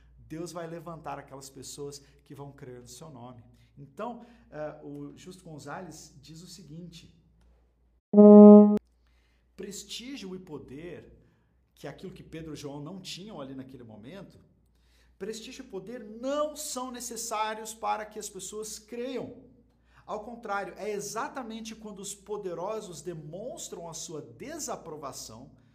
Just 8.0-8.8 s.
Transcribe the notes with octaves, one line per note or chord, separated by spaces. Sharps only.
G#3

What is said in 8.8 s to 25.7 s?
prestígio e poder, que é aquilo que Pedro e João não tinham ali naquele momento, prestígio e poder não são necessários para que as pessoas creiam. Ao contrário, é exatamente quando os poderosos demonstram a sua desaprovação,